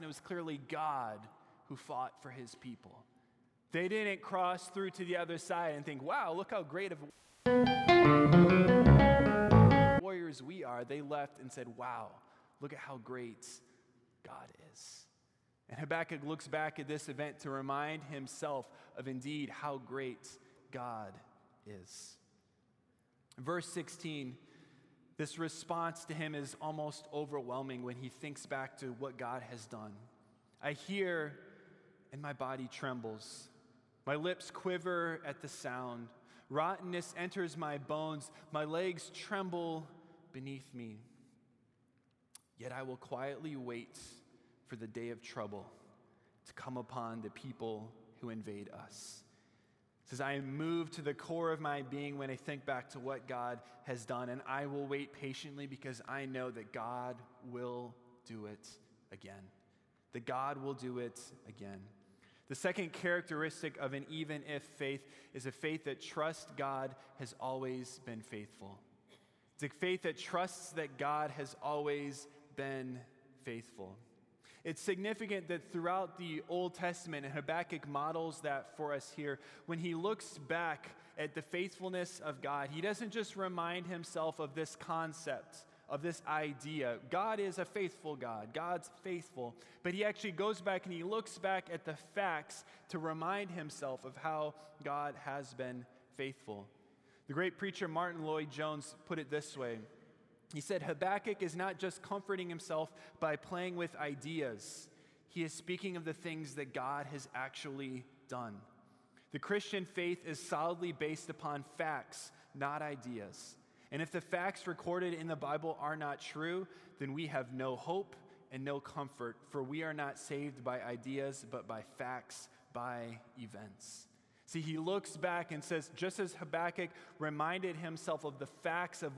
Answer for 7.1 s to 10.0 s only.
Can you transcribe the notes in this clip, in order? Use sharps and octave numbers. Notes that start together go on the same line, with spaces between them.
B3
G5
F4
D3
F3
F#3
B3
C#2
C#4
G#3
A1
C#4